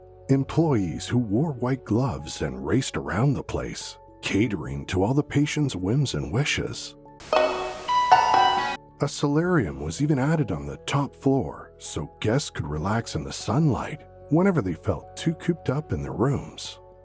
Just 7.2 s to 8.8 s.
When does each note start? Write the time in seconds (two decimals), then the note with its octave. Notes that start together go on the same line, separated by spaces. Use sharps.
7.33 F#4 D#5
7.89 B5
8.12 F#5 A5 A#5
8.34 F#4 G5
8.58 C#4